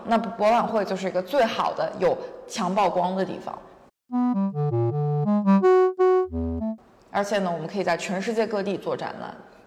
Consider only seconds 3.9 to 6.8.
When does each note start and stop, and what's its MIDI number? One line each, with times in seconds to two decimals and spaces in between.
4.12 4.34 59
4.34 4.47 55
4.54 4.70 50
4.71 4.91 46
4.91 5.21 50
5.25 5.39 56
5.44 5.57 55
5.63 5.87 66
5.99 6.21 66
6.27 6.59 40
6.60 6.71 57